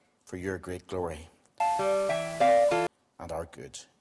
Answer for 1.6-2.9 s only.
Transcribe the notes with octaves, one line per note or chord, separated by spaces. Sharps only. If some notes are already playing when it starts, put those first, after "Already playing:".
Already playing: F5 A5
G3
E3 E5 G5
C4 D5 F5
E3 F4 A4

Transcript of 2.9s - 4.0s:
and our good.